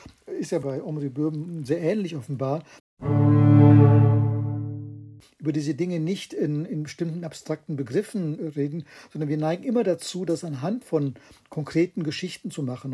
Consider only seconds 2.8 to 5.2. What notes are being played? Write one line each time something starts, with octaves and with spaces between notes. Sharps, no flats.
A2 D3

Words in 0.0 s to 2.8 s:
ist ja bei Omri Böhm sehr ähnlich offenbar,